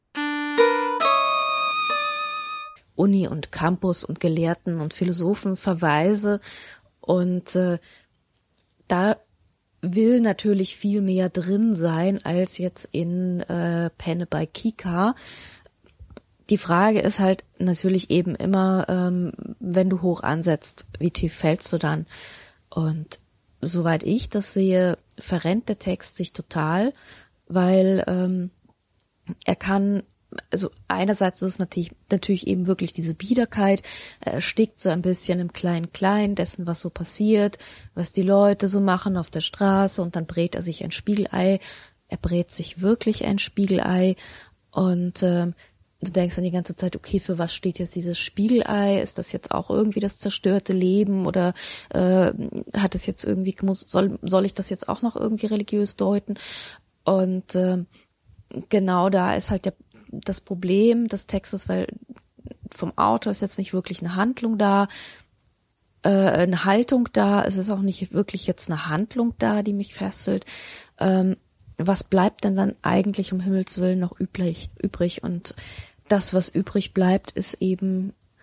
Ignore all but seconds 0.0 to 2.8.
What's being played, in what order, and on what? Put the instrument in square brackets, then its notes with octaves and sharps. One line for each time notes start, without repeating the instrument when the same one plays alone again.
[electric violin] D4
[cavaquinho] A#4 B4
[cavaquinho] C#5 D#5 E5 [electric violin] D#6
[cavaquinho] D5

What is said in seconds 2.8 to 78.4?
Uni und Campus und Gelehrten und Philosophen verweise und äh, da will natürlich viel mehr drin sein als jetzt in äh, Penne bei Kika. Die Frage ist halt natürlich eben immer, ähm, wenn du hoch ansetzt, wie tief fällst du dann? Und soweit ich das sehe, verrennt der Text sich total, weil ähm, er kann also einerseits ist es natürlich, natürlich eben wirklich diese Biederkeit, er erstickt so ein bisschen im Klein-Klein dessen, was so passiert, was die Leute so machen auf der Straße und dann brät er sich ein Spiegelei, er brät sich wirklich ein Spiegelei und äh, du denkst dann die ganze Zeit, okay, für was steht jetzt dieses Spiegelei? Ist das jetzt auch irgendwie das zerstörte Leben oder äh, hat es jetzt irgendwie, soll, soll ich das jetzt auch noch irgendwie religiös deuten? Und äh, genau da ist halt der, das Problem des Textes, weil vom Autor ist jetzt nicht wirklich eine Handlung da, äh, eine Haltung da, es ist auch nicht wirklich jetzt eine Handlung da, die mich fesselt. Ähm, was bleibt denn dann eigentlich um Himmels Willen noch üblich, übrig? Und das, was übrig bleibt, ist eben